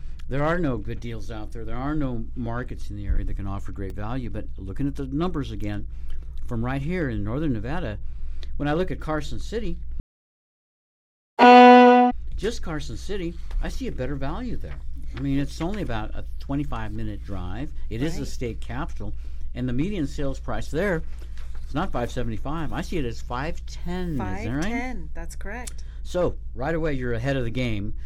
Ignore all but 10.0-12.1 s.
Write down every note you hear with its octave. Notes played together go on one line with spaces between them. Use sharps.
B3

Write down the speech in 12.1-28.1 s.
just Carson City, I see a better value there. I mean, it's only about a 25 minute drive. It is the state capital, and the median sales price there, it's not 575. I see it as 510. is that right? That's correct. So right away, you're ahead of the game.